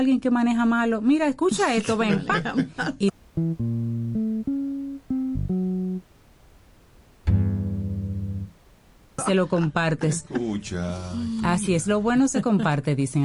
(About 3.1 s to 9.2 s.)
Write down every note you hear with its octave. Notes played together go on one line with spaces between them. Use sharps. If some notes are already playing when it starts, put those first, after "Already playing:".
E3
A#2
A3
C#4
C4
G1
F#3
E2 G2